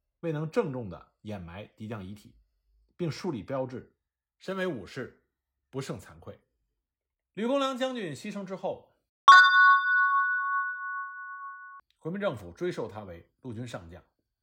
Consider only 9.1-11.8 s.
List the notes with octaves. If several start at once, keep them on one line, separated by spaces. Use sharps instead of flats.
C#6 F#6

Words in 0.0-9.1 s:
未能郑重地掩埋敌将遗体，并树立标志，身为武士，不胜惭愧。吕公良将军牺牲之后，